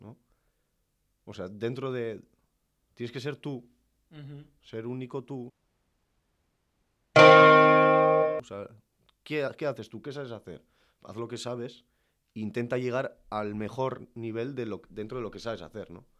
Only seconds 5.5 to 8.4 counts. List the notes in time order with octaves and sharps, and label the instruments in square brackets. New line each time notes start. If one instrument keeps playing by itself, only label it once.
[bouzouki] D#3 C4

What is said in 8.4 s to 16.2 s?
O sea, ¿qué, qué haces tú? ¿Qué sabes hacer? Haz lo que sabes. Intenta llegar al mejor nivel de lo, dentro de lo que sabes hacer, ¿no?